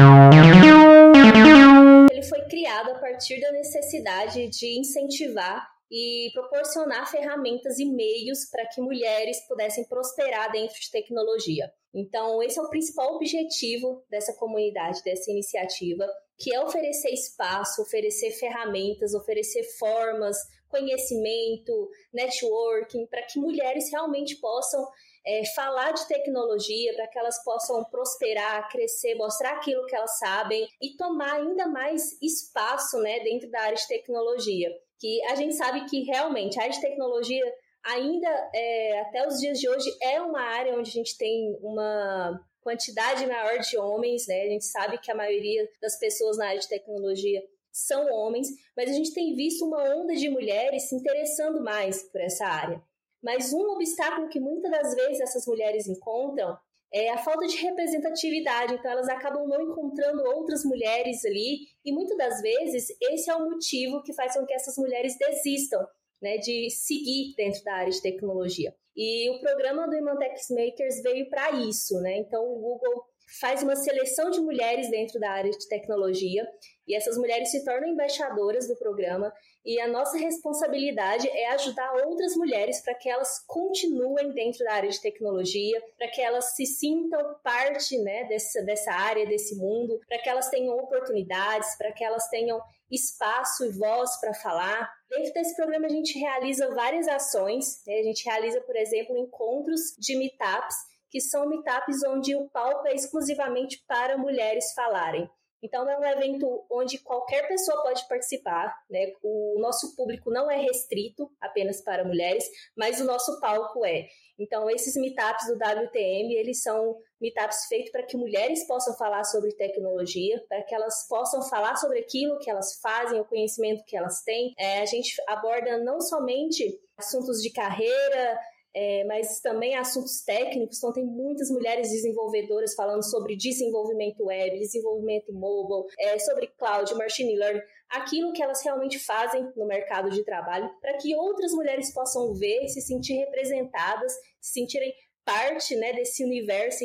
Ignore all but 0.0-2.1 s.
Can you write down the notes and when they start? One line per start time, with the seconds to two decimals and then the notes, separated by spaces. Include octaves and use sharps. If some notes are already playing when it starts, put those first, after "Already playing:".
Already playing: C#3
0.32 D#3
0.43 E3
0.53 F#3
0.63 D#4
1.14 C#4
1.24 A3
1.34 A3
1.45 D#4
1.55 C#4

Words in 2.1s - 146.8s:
ele foi criado a partir da necessidade de incentivar e proporcionar ferramentas e meios para que mulheres pudessem prosperar dentro de tecnologia. Então, esse é o principal objetivo dessa comunidade, dessa iniciativa, que é oferecer espaço, oferecer ferramentas, oferecer formas, conhecimento, networking, para que mulheres realmente possam é, falar de tecnologia, para que elas possam prosperar, crescer, mostrar aquilo que elas sabem e tomar ainda mais espaço né, dentro da área de tecnologia. Que a gente sabe que realmente a área de tecnologia ainda é, até os dias de hoje é uma área onde a gente tem uma quantidade maior de homens, né? A gente sabe que a maioria das pessoas na área de tecnologia são homens, mas a gente tem visto uma onda de mulheres se interessando mais por essa área. Mas um obstáculo que muitas das vezes essas mulheres encontram é a falta de representatividade. Então, elas acabam não encontrando outras mulheres ali, e muitas das vezes esse é o motivo que faz com que essas mulheres desistam né, de seguir dentro da área de tecnologia. E o programa do Imantex Makers veio para isso, né? Então, o Google faz uma seleção de mulheres dentro da área de tecnologia e essas mulheres se tornam embaixadoras do programa e a nossa responsabilidade é ajudar outras mulheres para que elas continuem dentro da área de tecnologia, para que elas se sintam parte né, dessa, dessa área, desse mundo, para que elas tenham oportunidades, para que elas tenham espaço e voz para falar. Dentro desse programa a gente realiza várias ações, né? a gente realiza, por exemplo, encontros de meetups que são meetups onde o palco é exclusivamente para mulheres falarem. Então, é um evento onde qualquer pessoa pode participar, né? O nosso público não é restrito apenas para mulheres, mas o nosso palco é. Então, esses meetups do WTM, eles são meetups feitos para que mulheres possam falar sobre tecnologia, para que elas possam falar sobre aquilo que elas fazem, o conhecimento que elas têm. É, a gente aborda não somente assuntos de carreira, é, mas também assuntos técnicos. Então, tem muitas mulheres desenvolvedoras falando sobre desenvolvimento web, desenvolvimento mobile, é, sobre cloud, machine learning, aquilo que elas realmente fazem no mercado de trabalho, para que outras mulheres possam ver, se sentir representadas, se sentirem parte né, desse universo